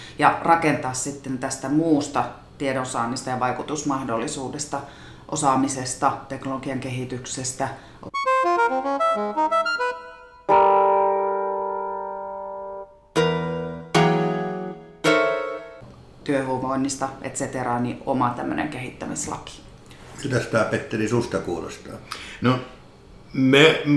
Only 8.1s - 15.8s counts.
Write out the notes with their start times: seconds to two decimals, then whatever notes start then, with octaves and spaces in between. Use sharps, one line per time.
8.14 C#6
8.26 C5
8.44 F4
8.57 A#4
8.70 C4
8.84 C#4
9.00 E5
9.16 G#3
9.36 D#4
9.51 E5
9.66 F6
9.79 B4
10.49 G3 A4 A#4
13.16 E2 A#4 B4
13.94 E3 F#3 A#3 G#4 G5 A#5
15.04 D#4 A4 A#4 C5 C#5 E5